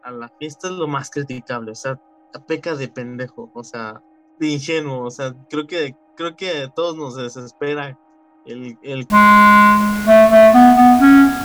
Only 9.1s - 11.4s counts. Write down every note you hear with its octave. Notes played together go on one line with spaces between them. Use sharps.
G#3
A3
A3
B3
B3
C#4